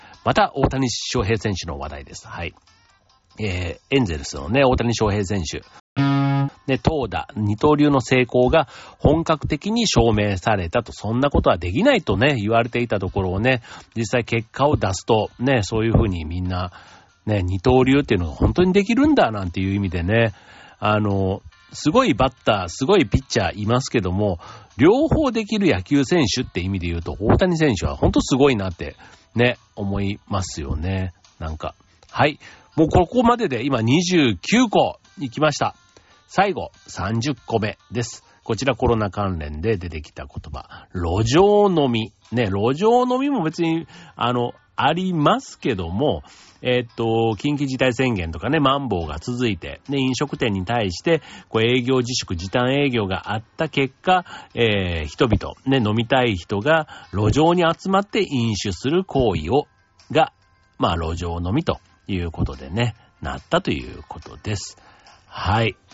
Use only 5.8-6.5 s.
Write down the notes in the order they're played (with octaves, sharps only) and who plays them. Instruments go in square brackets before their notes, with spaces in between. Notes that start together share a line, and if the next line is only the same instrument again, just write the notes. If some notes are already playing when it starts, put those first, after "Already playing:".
[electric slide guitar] C#3